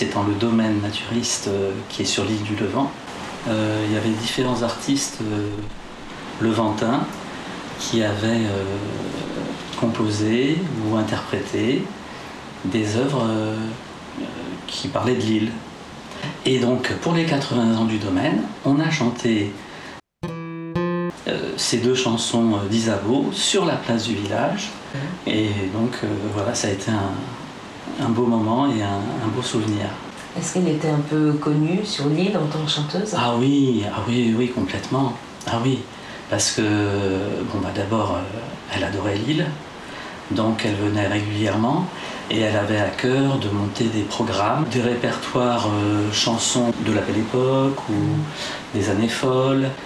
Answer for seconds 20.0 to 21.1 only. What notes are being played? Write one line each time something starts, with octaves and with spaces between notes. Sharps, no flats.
F3
E3
F3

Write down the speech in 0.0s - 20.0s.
étant le domaine naturiste euh, qui est sur l'île du Levant. Euh, il y avait différents artistes levantins qui avaient composé ou interprété des œuvres qui parlaient de l'île. Et donc, pour les 80 ans du domaine, on a chanté